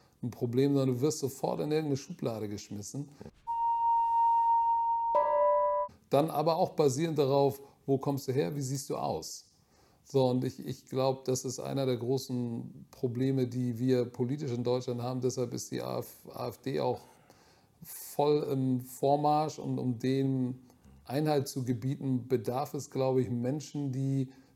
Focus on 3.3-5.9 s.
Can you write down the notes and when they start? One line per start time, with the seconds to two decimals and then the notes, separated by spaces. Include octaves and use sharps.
3.47 A#5
5.15 D5 B5